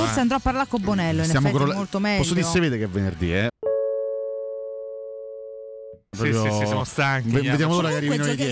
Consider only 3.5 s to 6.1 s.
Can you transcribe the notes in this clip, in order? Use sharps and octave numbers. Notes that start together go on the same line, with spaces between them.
A4 C#5